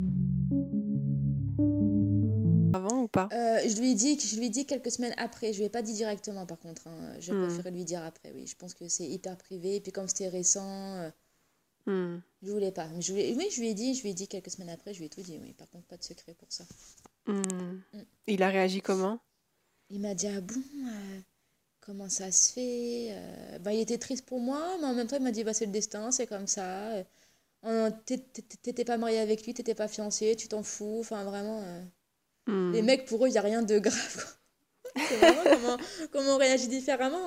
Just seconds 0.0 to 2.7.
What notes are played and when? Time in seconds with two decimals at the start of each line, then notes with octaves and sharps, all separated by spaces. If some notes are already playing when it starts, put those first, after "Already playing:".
Already playing: D2 F#3
0.08 C#3
0.30 D2
0.51 C#4
0.73 G#3
0.95 C#3
1.16 C#2
1.37 G#2
1.59 D4
1.80 G#3
2.02 G#2
2.23 A3
2.45 E3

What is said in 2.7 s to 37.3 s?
avant ou pas? Euh, je lui ai dit, je lui ai dit quelques semaines après. Je lui ai pas dit directement, par contre. hein. J'ai Hmm. préféré lui dire après, oui. Je pense que c'est hyper privé. Et puis, comme c'était récent, euh, Hmm. je voulais pas. Mais je voulais... Oui, je lui ai dit, je lui ai dit quelques semaines après. Je lui ai tout dit, oui. Par contre, pas de secret pour ça. Hmm. Il a réagi comment? Il m'a dit, ah bon, euh, comment ça se fait Euh, bah, Il était triste pour moi, mais en même temps, il m'a dit, bah, c'est le destin, c'est comme ça. T'é- t'é- T'étais pas marié avec lui, t'étais pas fiancé, tu t'en fous. Enfin, vraiment, euh, Hmm. les mecs, pour eux, il n'y a rien de grave. C'est vraiment comment, comment on réagit différemment.